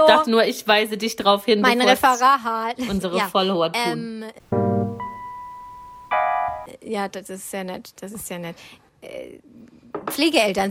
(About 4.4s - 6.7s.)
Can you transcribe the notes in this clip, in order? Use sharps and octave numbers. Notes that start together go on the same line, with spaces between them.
G#2 B2 G3 A#3
B5
D#5 F5 F#5 G#5 B5 D6